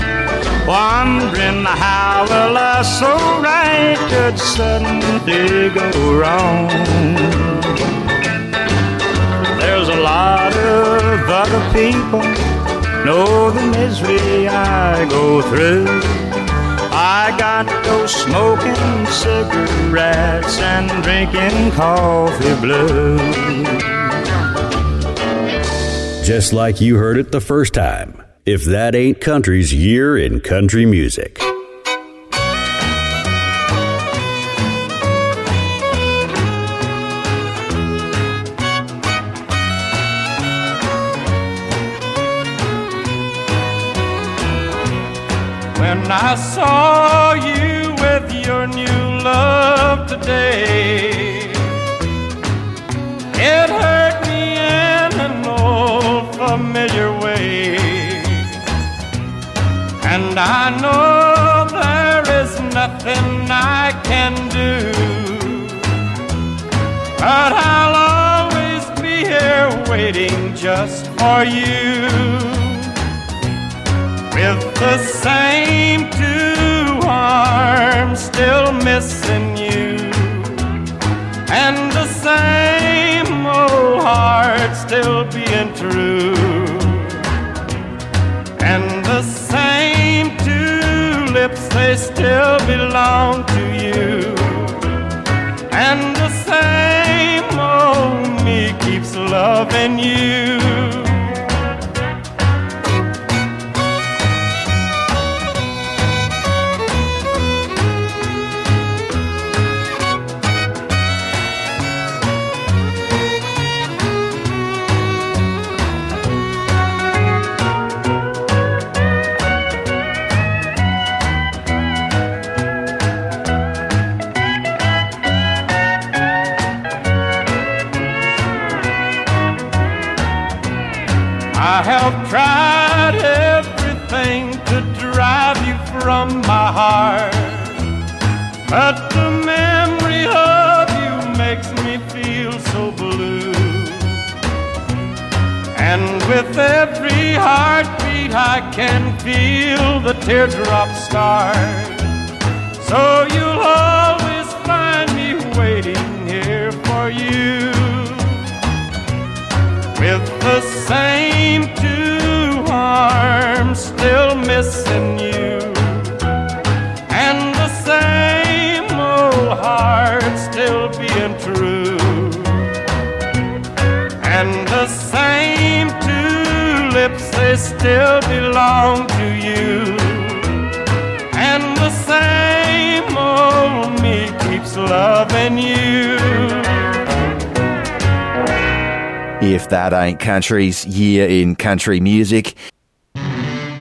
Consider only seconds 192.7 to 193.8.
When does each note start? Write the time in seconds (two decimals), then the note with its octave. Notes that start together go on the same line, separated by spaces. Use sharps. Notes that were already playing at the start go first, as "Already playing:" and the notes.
193.16 C#3
193.22 F#2
193.29 C3
193.35 B2
193.41 D3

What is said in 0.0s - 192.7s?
Wondering how the love so right could suddenly go wrong. There's a lot of other people know the misery I go through. I got those smoking cigarettes and drinking coffee blue. Just like you heard it the first time. If that ain't country's year in country music. When I saw you with your new love today, it hurt me in an old familiar way. And I know there is nothing I can do, but I'll always be here waiting just for you with the same two arms still missing you, and the same old heart still being true, and the same two lips they still belong to you, and the same old me keeps loving you. Country's year in country music,